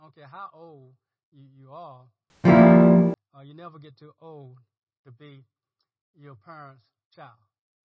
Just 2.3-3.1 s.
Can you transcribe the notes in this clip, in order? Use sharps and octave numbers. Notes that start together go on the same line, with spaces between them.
F3 G3 A#3 E4